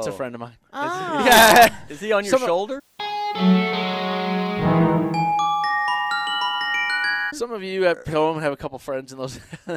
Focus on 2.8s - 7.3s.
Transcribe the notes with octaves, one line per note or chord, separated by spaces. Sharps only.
G#4
F#3 A3 A4
G#3
D#3 E3
G#5
D6
A#6
B5
F6
F#7
B5
A#6
D7
F#6
G#6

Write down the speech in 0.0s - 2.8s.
it's a friend of mine. Oh. Yeah. Is he on your Some of- shoulder?